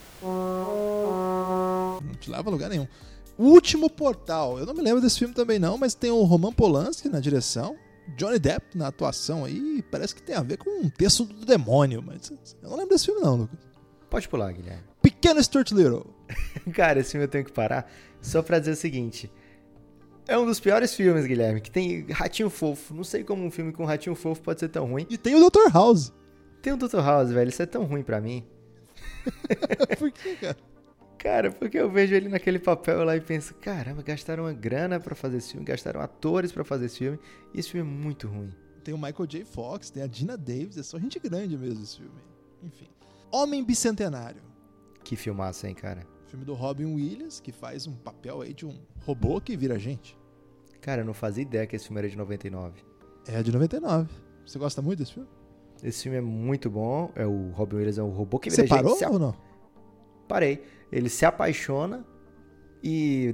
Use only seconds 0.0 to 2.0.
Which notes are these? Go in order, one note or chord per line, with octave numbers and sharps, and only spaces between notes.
F#3
G#3
F#3
F#3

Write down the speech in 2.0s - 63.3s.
não te leva a lugar nenhum. Último portal. Eu não me lembro desse filme também, não, mas tem o Roman Polanski na direção. Johnny Depp na atuação aí parece que tem a ver com um texto do demônio, mas eu não lembro desse filme não, Lucas. Pode pular, Guilherme. Pequeno Stuart Little. Cara, esse filme eu tenho que parar só pra dizer o seguinte. É um dos piores filmes, Guilherme, que tem ratinho fofo. Não sei como um filme com ratinho fofo pode ser tão ruim. E tem o Dr. House. Tem o Dr. House, velho. Isso é tão ruim pra mim. Por que, cara? Cara, porque eu vejo ele naquele papel lá e penso, caramba, gastaram uma grana para fazer esse filme, gastaram atores para fazer esse filme, e esse filme é muito ruim. Tem o Michael J. Fox, tem a Dina Davis, é só gente grande mesmo esse filme. Enfim. Homem Bicentenário. Que filmaço, hein, cara? Filme do Robin Williams, que faz um papel aí de um robô que vira gente. Cara, eu não fazia ideia que esse filme era de 99. É de 99. Você gosta muito desse filme? Esse filme é muito bom. É o Robin Williams é um robô que vira Você gente. Você parou ou não? Parei. Ele se apaixona e